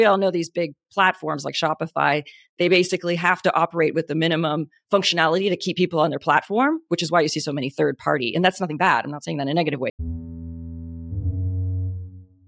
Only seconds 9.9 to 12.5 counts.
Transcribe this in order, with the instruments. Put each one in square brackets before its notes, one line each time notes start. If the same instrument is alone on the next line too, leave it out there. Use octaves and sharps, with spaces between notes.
[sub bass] E2
G2
F#2